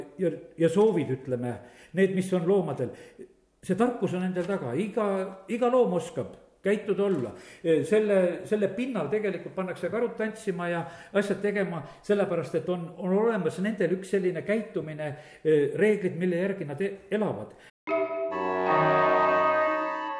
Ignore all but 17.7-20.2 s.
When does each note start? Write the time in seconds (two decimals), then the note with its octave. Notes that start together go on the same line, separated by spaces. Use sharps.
17.87 D#4 G4 E5
18.31 F#2 C#5 A5 B5
18.66 D#3 D#4 G5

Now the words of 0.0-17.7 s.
ja, ja soovid, ütleme, need, mis on loomadel. see tarkus on nendel taga, iga, iga loom oskab käituda olla. selle, selle pinnal tegelikult pannakse karud tantsima ja asjad tegema, sellepärast et on, on olemas nendel üks selline käitumine, reeglid, mille järgi nad e-, elavad.